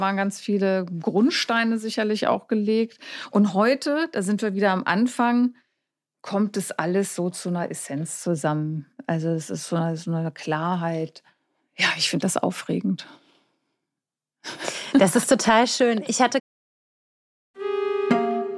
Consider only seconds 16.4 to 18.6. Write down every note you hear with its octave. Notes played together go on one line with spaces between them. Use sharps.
G4 G#4
A#3 F5